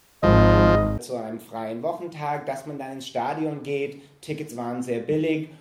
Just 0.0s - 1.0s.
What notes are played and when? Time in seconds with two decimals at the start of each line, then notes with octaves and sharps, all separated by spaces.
0.23 G#1 F3 D#5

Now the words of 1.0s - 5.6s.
zu einem freien Wochentag, dass man dann ins Stadion geht. Tickets waren sehr billig